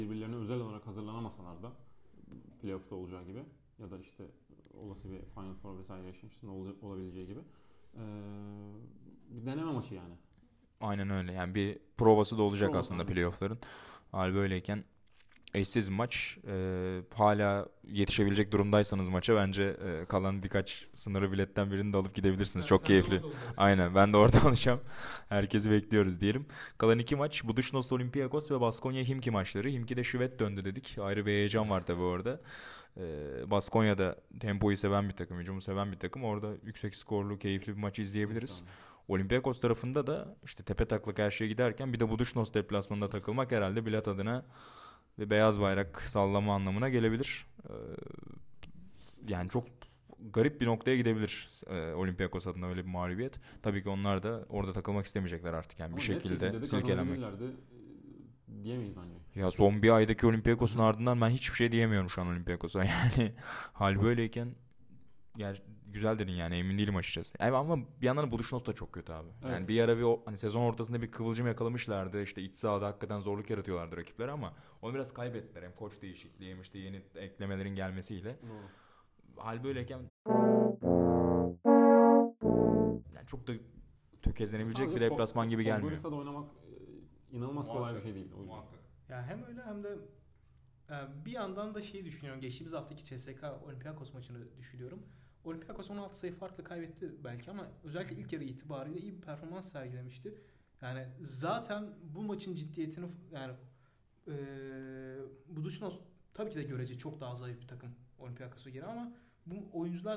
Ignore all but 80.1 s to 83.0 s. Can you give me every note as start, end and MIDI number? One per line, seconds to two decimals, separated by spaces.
80.28 80.69 47
80.28 80.69 55
80.28 80.69 57
80.83 81.47 41
80.83 81.47 46
81.66 82.22 58
81.66 82.22 61
82.43 82.94 34
82.43 82.94 57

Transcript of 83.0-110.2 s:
yani çok da tökezlenebilecek Sadece bir deplasman gibi gelmiyor. Podgorica'da oynamak e, inanılmaz kolay bir şey değil. O yüzden. Ya hem öyle hem de e, bir yandan da şeyi düşünüyorum. Geçtiğimiz haftaki CSK Olympiakos maçını düşünüyorum. Olympiakos 16 sayı farklı kaybetti belki ama özellikle ilk yarı itibariyle iyi bir performans sergilemişti. Yani zaten bu maçın ciddiyetini yani e, Buduşnos tabii ki de görece çok daha zayıf bir takım Olympiakos'a göre ama bu oyuncular